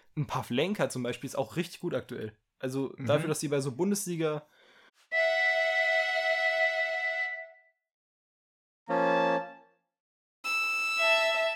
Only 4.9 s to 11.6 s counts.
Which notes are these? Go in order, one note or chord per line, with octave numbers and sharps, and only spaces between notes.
E5 F#5 B6
F3 A#3 C#4 A5
E6
E5 A5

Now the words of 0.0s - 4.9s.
ein Pavlenka zum Beispiel ist auch richtig gut aktuell. Also dafür, dass die bei so Bundesliga